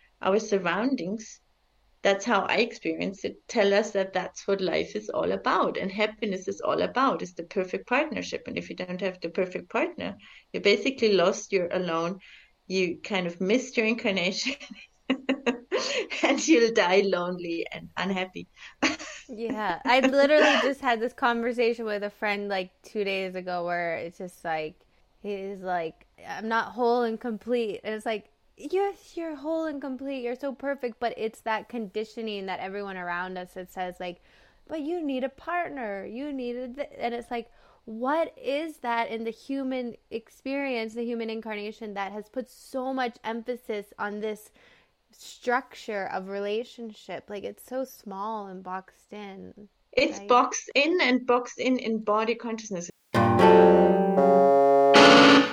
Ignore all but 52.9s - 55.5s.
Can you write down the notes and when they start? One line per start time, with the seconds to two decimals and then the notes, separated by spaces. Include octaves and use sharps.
53.14 G2 A#2
53.39 F2 F#3 G3 A4
54.17 C#3
54.95 A3 C#4 D4 G#4 B4 G#5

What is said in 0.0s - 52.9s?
our surroundings that's how i experience it tell us that that's what life is all about and happiness is all about is the perfect partnership. And if you don't have the perfect partner you're basically lost you're alone you kind of missed your incarnation and you'll die lonely and unhappy. yeah. I literally just had this conversation with a friend like two days ago where it's just like, he's like, I'm not whole and complete. And it's like, yes, you're whole and complete. You're so perfect. But it's that conditioning that everyone around us that says, like, but you need a partner. You need a, and it's like, what is that in the human experience, the human incarnation that has put so much emphasis on this structure of relationship? Like it's so small and boxed in. It's right? boxed in and boxed in in body consciousness.